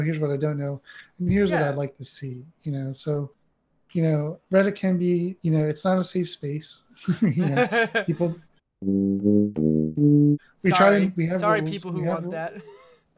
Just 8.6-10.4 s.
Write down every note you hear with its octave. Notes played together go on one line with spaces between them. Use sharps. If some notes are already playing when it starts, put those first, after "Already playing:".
G2
G#2
D#2
D3